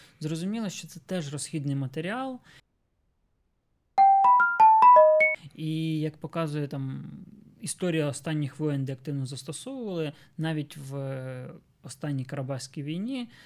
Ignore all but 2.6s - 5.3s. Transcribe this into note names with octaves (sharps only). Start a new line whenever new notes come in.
G5
B5
F6
A5
B5
D#5
C#7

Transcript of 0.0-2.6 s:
Зрозуміло, що це теж розхідний матеріал,